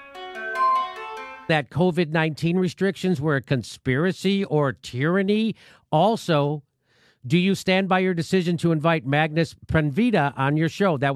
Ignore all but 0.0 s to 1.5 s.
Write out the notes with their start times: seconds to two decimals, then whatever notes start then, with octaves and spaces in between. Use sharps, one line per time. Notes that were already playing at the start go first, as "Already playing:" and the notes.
Already playing: C#4
0.15 F#4
0.35 A3
0.55 C4 C6
0.75 F#4
0.96 A4
1.17 C4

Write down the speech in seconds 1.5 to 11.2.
that COVID 19 restrictions were a conspiracy or tyranny? Also, do you stand by your decision to invite Magnus Pranvita on your show? That